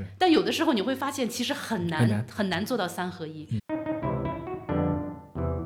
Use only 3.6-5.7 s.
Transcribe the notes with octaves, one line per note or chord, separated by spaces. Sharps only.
D#4
D#4
C#2 C3 E3 E4
E4
F#4
F2 D3 G3 B3 D4
E2 C3 E3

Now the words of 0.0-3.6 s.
但有的时候你会发现，其实很难很难做到三合一。